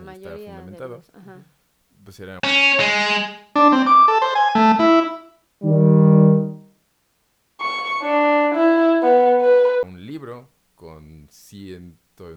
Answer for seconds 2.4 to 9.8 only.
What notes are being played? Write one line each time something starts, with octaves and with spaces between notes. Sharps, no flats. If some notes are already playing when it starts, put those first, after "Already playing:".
C#4
G#3
D4
C4
D6
A4
C5
G#5
A3
E4
D#3 G3
C#6
D4
E4
B3
B4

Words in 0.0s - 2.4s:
mayoría de fundamentado, los, ajá. pues era